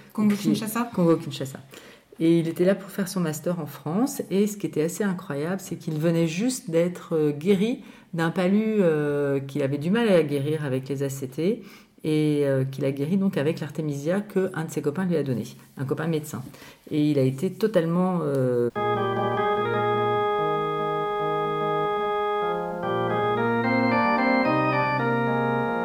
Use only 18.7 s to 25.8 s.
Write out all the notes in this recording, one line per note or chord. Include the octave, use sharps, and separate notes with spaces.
A#2 G#3 G#4
G3 G4
G3 G#3 G4
G4
G#3 G#4
A#2 G#4
A#4
G#3 G#4
G#3
D#3
G#3
D#3
G#3
G#3
F3
A#2 G3 G4
G#3 G#4
A#2
A#3 A#4
A#3 C4 C5
C5
D4 D5
G3
C4 C5
C3 D#4 D#5
D#5
D4 D5
C3
A#3 A#4
G#3
F3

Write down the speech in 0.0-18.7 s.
Congo-Kinshasa. Congo-Kinshasa. Et il était là pour faire son master en France. Et ce qui était assez incroyable, c'est qu'il venait juste d'être euh, guéri d'un palu euh, qu'il avait du mal à guérir avec les ACT et euh, qu'il a guéri donc avec l'artémisia que un de ses copains lui a donné, un copain médecin. Et il a été totalement